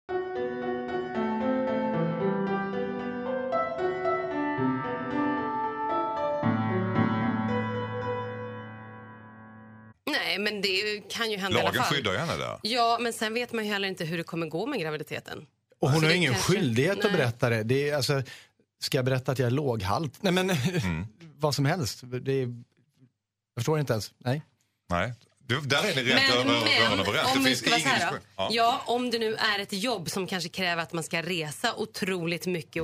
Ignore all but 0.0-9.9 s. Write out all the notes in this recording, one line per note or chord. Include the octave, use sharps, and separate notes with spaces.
F#4
B3
F#4
F#4
A3
C4
A3
E3
G3
G4
B3
B3
C5
E5
F#4
E5
D4
C3
B3
D4
A4
A4
E4
D5
A2
F#3
A2
A2
B4
B4
B4